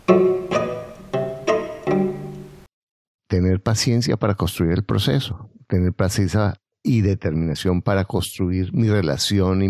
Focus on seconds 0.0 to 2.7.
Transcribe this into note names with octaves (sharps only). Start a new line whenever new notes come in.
F3 F#3 G#3 A3 A4
E2 G#4 B4 D5 D#5 D#6
C3
E4 A4 D#5 E5 A#5 C6
D2 G3